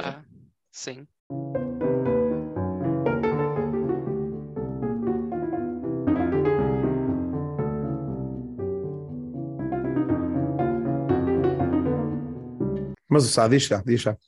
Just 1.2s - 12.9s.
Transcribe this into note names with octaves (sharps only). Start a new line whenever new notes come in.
C#3 E3
E2 C5
C3 D#3 B4
D#2 B4
D#3
F#2
C#3 E3
D#2 A#4
A4
D3
A4
D#2 G#4
G4
C#3 E3
F#4
D2 G4
D3
C2 A4
A#2 G#4
G4
D#2 F#4
D#3 F4
E4
E2 F4
C3 E3
F2 D#4
E4
F4
D3 G4
G#4
C2
C3 D#3
F2
D3
D2 A4
C#3 E3
C2
B2
F#2 G4
D3
E2
C#3 E3
C2 E4
F4
C3 E3 E4
D#4
F2 D#4
C#3 E3
D#2 F4
C#3 E3
F2 F#4
G4
C#3 E3
F#4
F2 F4
D#4
D3 B3
A#3
E2
B2
C#2 G3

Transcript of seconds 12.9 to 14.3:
Mas o Sá, diz já, diz já.